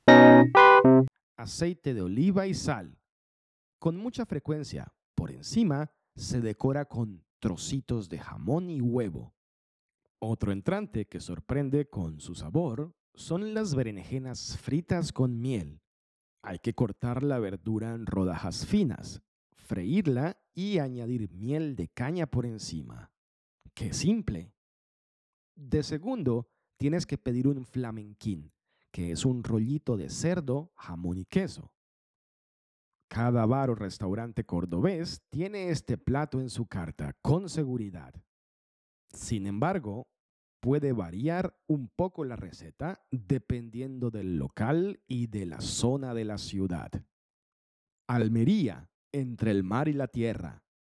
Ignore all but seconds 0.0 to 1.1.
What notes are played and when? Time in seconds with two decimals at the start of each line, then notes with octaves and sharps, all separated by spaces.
0.08 B2 C#4 D#4 A#6
0.55 G4 B4 C6
0.84 C3